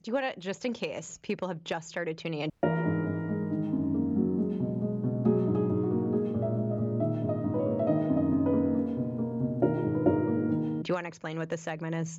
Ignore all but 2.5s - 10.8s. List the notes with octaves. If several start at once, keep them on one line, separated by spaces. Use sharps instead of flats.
E3 A#4
G#2
G#2
G#3
D#3
F#2
A#3
F#3
G#3
B2
G#3
B2
F#3 G#4
G#2
G#4
G#2
F#4
A#3
G#3 G#4
A#2
E5
G#3
D#5
A#2
D#3 E5
G#2
D#5
G#2
B4
C#5
A#3
E5
D#3 D#5
F#2
D#5
F#2
B4
A#3
A#3
B2
A#3
B2
D#3 A#4
G#2
B4
G#2 A#4
A#3
D#3